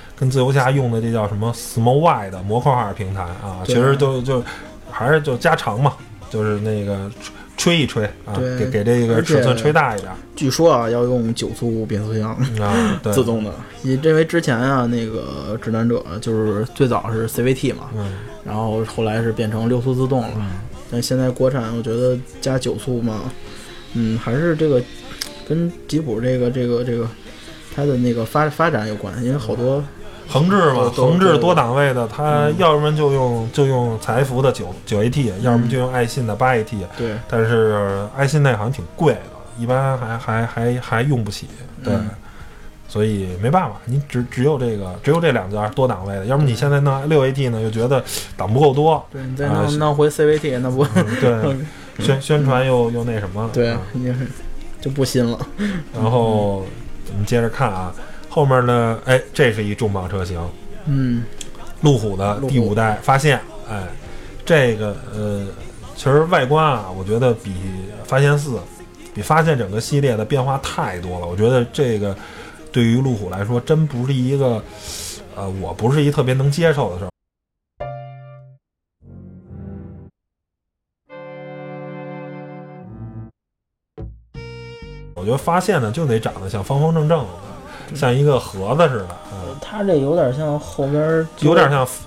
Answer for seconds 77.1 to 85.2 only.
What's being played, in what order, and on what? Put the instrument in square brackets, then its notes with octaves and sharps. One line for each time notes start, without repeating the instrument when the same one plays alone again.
[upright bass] C3 [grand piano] D5 F5
[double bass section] F#1 F3
B1 F2 A2 D3 E3 G3
[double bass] D3 F#3 [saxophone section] D4 C5
[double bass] A#1 A2
[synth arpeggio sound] A#1 A2 D3
[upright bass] B1 B2 [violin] A#4
[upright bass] G1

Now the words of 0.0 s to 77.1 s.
跟自由侠用的这叫什么 Small Y 的模块化平台啊，其实就就 还是就加长嘛，就是那个吹一吹啊，给给这个尺寸吹大一点据说啊要用九速变速箱。啊， 对，自动的，因因为之前啊，那个指南者就是最早是 CVT 嘛，嗯。然后后来是变成六速自动了，但现在国产我觉得加九速嘛，嗯，还是这个跟吉普这个这个这个它的那个发发展有关，因为好多横置嘛，都横置多档位的，它嗯。要不然就用就用采福的九九 AT，要么就用爱信的八 AT，对。但是爱信那好像挺贵的，一般还还还还用不起，对。嗯所以没办法，你只只有这个，只有这两家多档位的，要么你现在弄六 AT 呢，又觉得 档不够多，对，你再弄弄回 CVT 那不嗯对，宣宣传又又那什么了，对啊，也是就不新了，然后我们接着看啊，后面呢，哎，这是一重磅车型，嗯。路虎的第五代发现，哎，这个呃，其实外观啊，我觉得比发现四，比发现整个系列的变化太多了。我觉得这个对于路虎来说，真不是一个，呃，我不是一特别能接受的事儿。